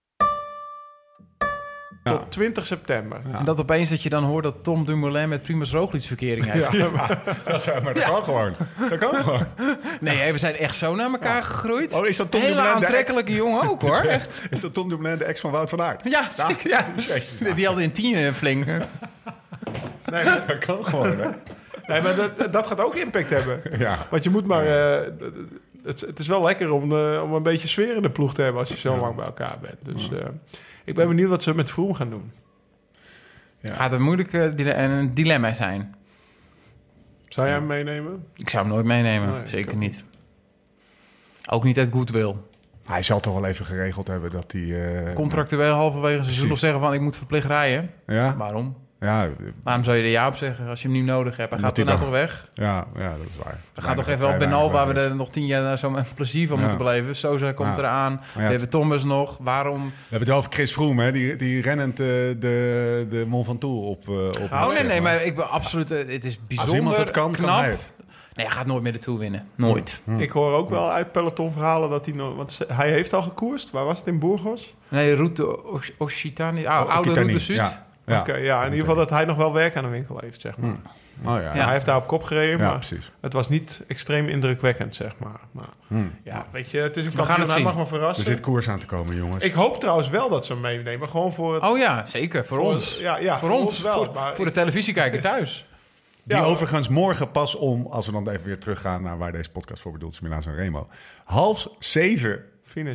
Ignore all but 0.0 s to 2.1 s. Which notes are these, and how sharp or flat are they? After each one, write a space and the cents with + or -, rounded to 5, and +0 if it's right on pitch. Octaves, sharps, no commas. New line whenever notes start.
D5 +0
D5 -25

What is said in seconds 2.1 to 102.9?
tot 20 september. Ja. En dat opeens dat je dan hoort dat Tom Dumoulin met Primoz Roglic verkering heeft. Dat, is- maar dat kan gewoon. Dat kan gewoon. Nee, hè, we zijn echt zo naar elkaar gegroeid. Oh, is dat Tom Hele Dumoulin de aantrekkelijke jongen ook, hoor. Echt. Is dat Tom Dumoulin de ex van Wout van Aert? Ja, zeker. Ja. Die, hadden in tien eh, Nee, dat kan gewoon, hè? Nee, maar dat, dat gaat ook impact hebben. Ja. Want je moet maar... eh, het, het is wel lekker om, eh, om een beetje sfeer in de ploeg te hebben... als je zo lang bij elkaar bent. Dus eh, ik ben benieuwd wat ze met Vroom gaan doen. Ja. Gaat een moeilijk een dilemma zijn. Zou jij hem meenemen? Ik zou hem nooit meenemen. Nee, Zeker niet. Ook niet uit goodwill. Hij zal toch wel even geregeld hebben dat hij... eh, Contractueel halverwege seizoen nog zeggen van ik moet verplicht rijden. Ja, Waarom? Ja, Waarom zou je er ja op zeggen als je hem nu nodig hebt? Hij gaat Omdat daarna toch weg? ja, ja, dat is waar. We gaan toch even op Benal, waar we er nog tien jaar zo met plezier van Ja. moeten beleven. Sosa komt Ja. eraan. ja, we hebben Thomas nog. Waarom? We hebben het wel over Chris Froome, hè? Die, die rennend eh, de, de Mont Ventoux op, eh, op Oh nee, zeg nee, maar ik ben absoluut... eh, Het is Als bijzonder iemand het kan, knap. kan hij het. Nee, hij gaat nooit meer de Tour winnen. Nooit. Ik hoor ook wel uit peloton verhalen dat hij nog... Want hij heeft al gekoerst. Waar was het? In Burgos? Nee, Route Occitanie. Ah, Oh, oude Occitanie, Route Zuid. Ja, ja. Oké, ja, in ieder geval dat hij nog wel werk aan de winkel heeft, zeg maar. Oh ja. Hij heeft daar op kop gereden, Ja, maar precies. het was niet extreem indrukwekkend, zeg maar. maar Hmm. ja, weet je, het is een We gaan kampioen, het hij zien. mag me Er verrassen. zit koers aan te komen, jongens. Ik hoop trouwens wel dat ze hem meenemen, gewoon voor het... Oh ja, zeker. Voor, ons. Ja, ja, voor, ons. wel. voor, maar voor de televisiekijker thuis. Die Ja. overigens morgen pas om, als we dan even weer teruggaan naar waar deze podcast voor bedoeld is, Milaan en Remo. Half zeven Finish.